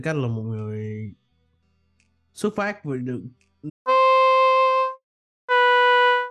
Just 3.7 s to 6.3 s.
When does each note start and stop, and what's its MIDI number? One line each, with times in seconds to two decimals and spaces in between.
3.88 4.89 72
5.50 6.25 71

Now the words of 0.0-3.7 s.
cách là một người xuất phát về được,